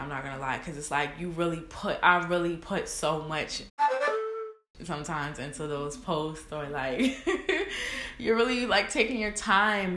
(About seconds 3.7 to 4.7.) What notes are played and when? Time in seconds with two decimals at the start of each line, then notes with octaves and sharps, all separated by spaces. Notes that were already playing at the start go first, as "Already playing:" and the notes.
3.79 A5
3.89 C5
4.00 D5
4.10 A4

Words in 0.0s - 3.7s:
I'm not gonna lie, because it's like you really put I really put so much